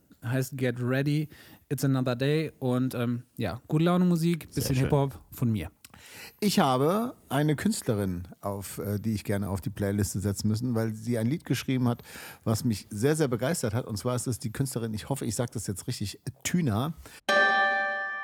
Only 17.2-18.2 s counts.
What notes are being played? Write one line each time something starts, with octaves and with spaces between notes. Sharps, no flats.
D5 G5